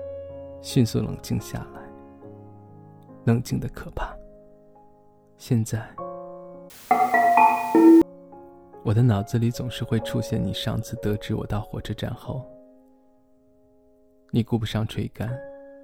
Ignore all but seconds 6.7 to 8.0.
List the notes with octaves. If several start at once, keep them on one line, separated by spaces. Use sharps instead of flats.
F#5
F5
A5
E4